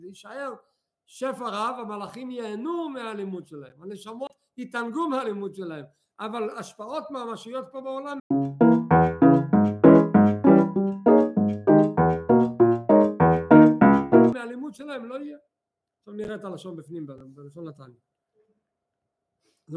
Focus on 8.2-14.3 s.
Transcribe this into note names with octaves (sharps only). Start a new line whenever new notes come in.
C#3
E3 A#3
E2
C#3 E3
G#2
E3 G#3 C#4
G#2
E3 G3 C#4
G3
A#3 D#4 G#4 C#5
G#2
D#3 G#3 D#4 G4
E2
B2 A#3
A#2
G#3 D#4 A#4 C#5
E2
D#3 A#3 D#4 A#4
C#2
B2 A#3 E4 A#4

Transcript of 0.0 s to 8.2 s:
זה יישאר שפע רב, המלאכים ייהנו מהלימוד שלהם, הנשמות יתענגו מהלימוד שלהם, אבל השפעות ממשיות פה בעולם